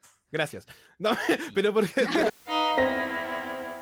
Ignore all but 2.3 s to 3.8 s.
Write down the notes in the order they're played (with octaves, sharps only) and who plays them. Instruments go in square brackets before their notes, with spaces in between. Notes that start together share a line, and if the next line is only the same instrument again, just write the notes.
[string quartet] D#4 B4 F5
[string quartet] E2 E4 [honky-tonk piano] C4 A#6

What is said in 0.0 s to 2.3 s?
Gracias. No, pero ¿por qué?